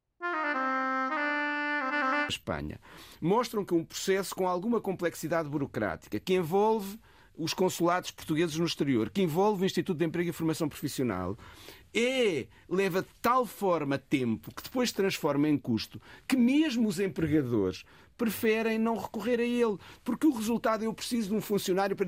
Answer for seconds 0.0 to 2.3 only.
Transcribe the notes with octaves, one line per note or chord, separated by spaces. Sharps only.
F4
D#4
D4
C4
D#4
D4
C4
D4
C4
D4